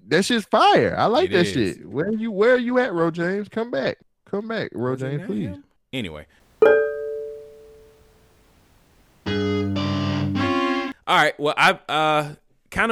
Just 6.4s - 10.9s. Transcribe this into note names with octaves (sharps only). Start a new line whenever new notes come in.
A4 D5
G2 G#4
C#2 D5
C4 C#4 F4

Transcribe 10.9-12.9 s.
all right. Well, I uh kind